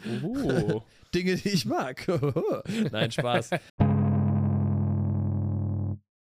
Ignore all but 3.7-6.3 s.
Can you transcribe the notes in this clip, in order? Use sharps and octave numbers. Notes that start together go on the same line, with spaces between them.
G2 C#3 G#3